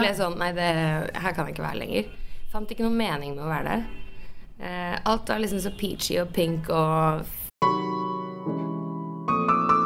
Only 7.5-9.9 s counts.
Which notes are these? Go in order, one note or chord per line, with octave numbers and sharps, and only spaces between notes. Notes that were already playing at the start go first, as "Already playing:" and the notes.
C3 D#3 F#3 B5 C#6
C3 E3 G#3 C#4
A#2 F3 A3 C4 C#6 D#6
D6 E6
D6 E6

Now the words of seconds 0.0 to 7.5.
Ble sånn Nei, det, her kan jeg ikke være lenger. Fant ikke noe mening med å være der. Eh, alt var liksom så peachy og pink og